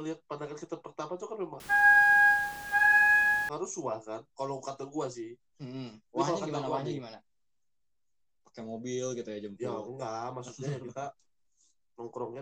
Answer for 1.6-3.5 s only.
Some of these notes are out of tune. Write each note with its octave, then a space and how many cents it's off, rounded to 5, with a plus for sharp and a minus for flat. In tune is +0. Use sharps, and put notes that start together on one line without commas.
G#5 -20
G#5 +10